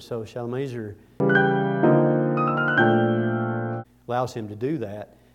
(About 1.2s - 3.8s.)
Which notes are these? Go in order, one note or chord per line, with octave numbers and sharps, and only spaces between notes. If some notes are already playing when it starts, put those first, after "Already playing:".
Already playing: C#3 E3 G3
F#6
G5 G6
D3 F3 A#3 D#4
D#6
E6
F6
F#6
A#2 F3 A3 D4 G5 G6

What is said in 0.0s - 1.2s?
So Shalmaneser